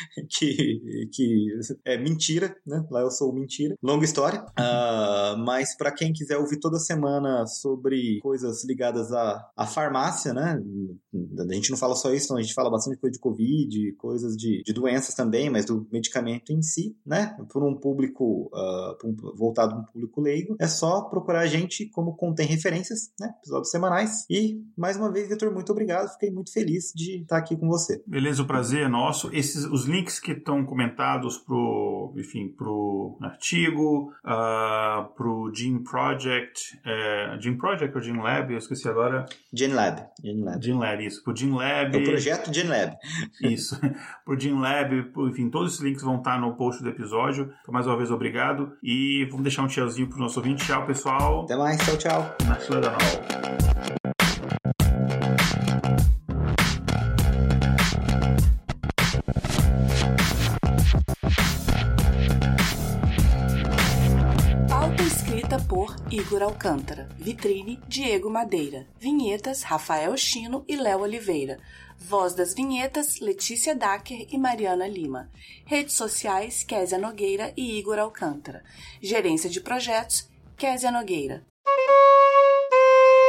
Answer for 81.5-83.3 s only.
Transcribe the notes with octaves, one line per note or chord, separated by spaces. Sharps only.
C#5
C5
C#5
C5